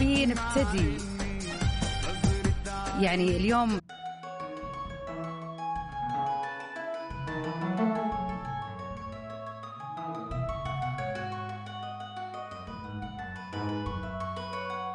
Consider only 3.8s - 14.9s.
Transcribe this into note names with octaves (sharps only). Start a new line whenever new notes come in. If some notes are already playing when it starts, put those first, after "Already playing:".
Already playing: E3
F#5
F#5
C#5
D#3 C#5
C#5
D#3
C#6
D#3 C#5
E3 E5
C#6
C#6
G#5
D#3 G#5
C#3 G#5
B2
C#3 G#5
B4
A5
A5
E4
B4
C#3 B4
D#3 A5
E3 B4
F#3 A5
A3 A4
G#3 G#5
F#3 C#5
E3 A4
G#2 G#5
C#5
F#2
C#5
A2
C#5
E5
C#5
C#5
D#6
D#3 G#5
E3 D#6
A2 D#6
B2 E5
C#3 C#6
C#3 F#5
B2 F#5
G#2 C#5
F#4
C#6
F#4
F#5
D#5
F#5
F#4
D#5
F#2 D#5
A2 B4
G#2 F#5
G#2 F#5
F#2 A5
B4
G#2 B4
B4
F#2 C#6
E5
C#6
B4
C#5
F#5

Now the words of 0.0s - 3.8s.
مين ابتدي؟ يعني اليوم